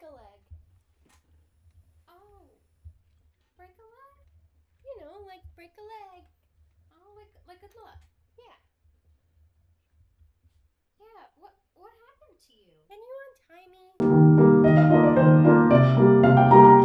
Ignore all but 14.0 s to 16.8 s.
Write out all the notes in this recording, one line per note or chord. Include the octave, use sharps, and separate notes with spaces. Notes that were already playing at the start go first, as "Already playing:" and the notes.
Already playing: D#3 G3 A#3
D#3
G3 A#3
D#3 D#5
F5
A#3 D4 F4 D#5
D5
D#3 C5
A#3 D4 F4
C3 D5
G3 A#3
C3 F5
G5
G3 A#3 A#5
A#5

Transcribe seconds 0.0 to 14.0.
a Leg. Oh, break a leg. You know, like break a leg. Oh, like, like good luck. Yeah. Yeah. What, what happened to you? Can you untie me,